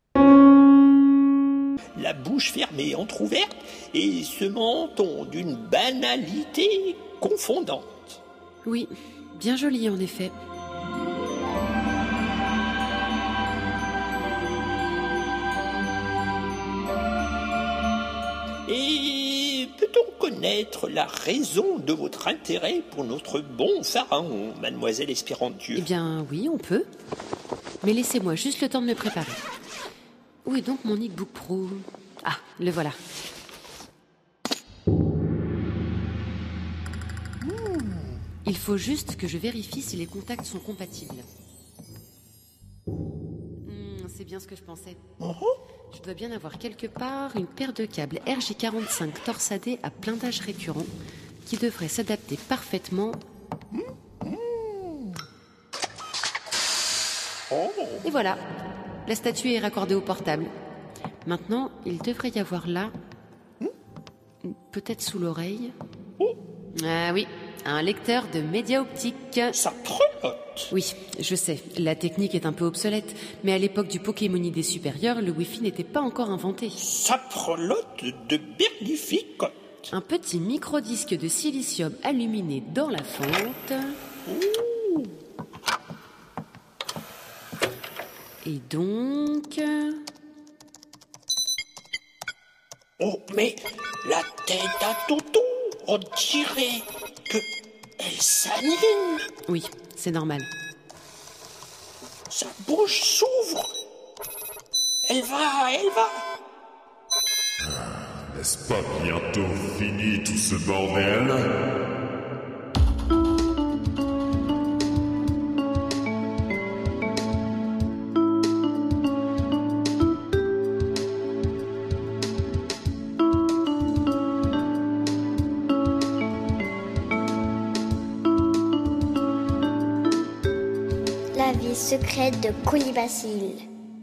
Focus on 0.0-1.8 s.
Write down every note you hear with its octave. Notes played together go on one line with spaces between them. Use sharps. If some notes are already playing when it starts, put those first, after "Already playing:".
C#4